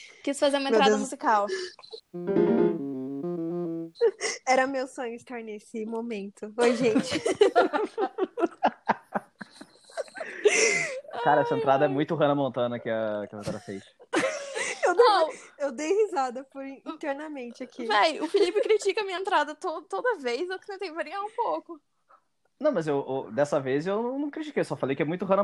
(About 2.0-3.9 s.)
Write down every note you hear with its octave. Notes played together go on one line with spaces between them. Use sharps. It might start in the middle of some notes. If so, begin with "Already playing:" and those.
F3
G3
E3 F3 G#3
G3 A#3
F3 G#3
C#3
C3
C#3
F3
E3
F3
E3